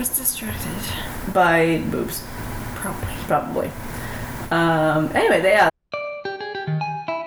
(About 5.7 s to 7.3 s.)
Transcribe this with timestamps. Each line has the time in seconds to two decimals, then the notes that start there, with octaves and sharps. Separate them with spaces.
5.94 D5
6.25 G4
6.41 G#4
6.55 G4
6.67 D#3
6.81 G#5
7.08 E4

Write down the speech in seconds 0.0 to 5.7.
was distracted. By boobs. Probably. probably. Um, anyway, yeah,